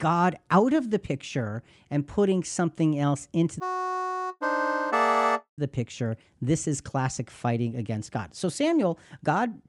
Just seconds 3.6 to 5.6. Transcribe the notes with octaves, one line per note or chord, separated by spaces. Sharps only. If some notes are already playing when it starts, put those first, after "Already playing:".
F#4
D4 D#4 C5
A#3 G#4 D5 E5 F#5 A5